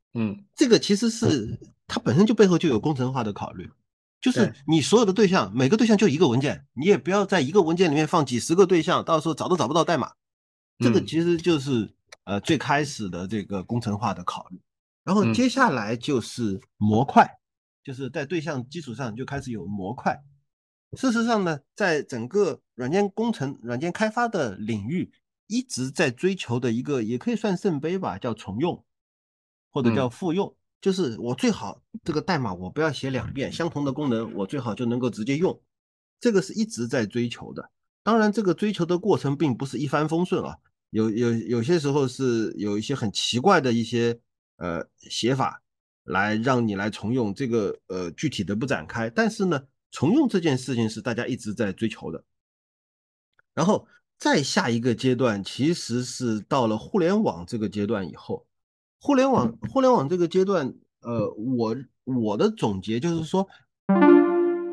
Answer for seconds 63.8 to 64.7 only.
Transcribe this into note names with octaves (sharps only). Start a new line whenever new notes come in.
G3
F4
D4
F4